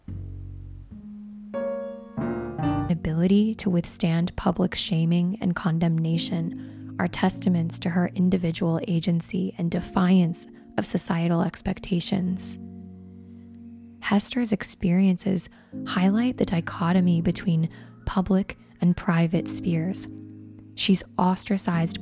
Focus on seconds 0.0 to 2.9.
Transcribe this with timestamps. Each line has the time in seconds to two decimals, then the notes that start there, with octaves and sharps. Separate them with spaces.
0.08 F#1
0.91 G#3
1.54 A#3 C#5
2.17 D2 A#2
2.58 G1 C2 D#3 D4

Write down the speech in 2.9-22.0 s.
ability to withstand public shaming and condemnation are testaments to her individual agency and defiance of societal expectations. Hester's experiences highlight the dichotomy between public and private spheres. She's ostracized